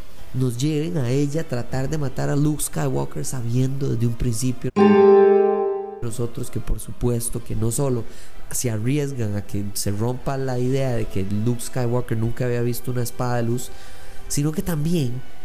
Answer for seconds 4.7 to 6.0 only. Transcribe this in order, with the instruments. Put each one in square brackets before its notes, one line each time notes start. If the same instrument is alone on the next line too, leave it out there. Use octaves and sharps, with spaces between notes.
[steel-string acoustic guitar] G#3 G4 A4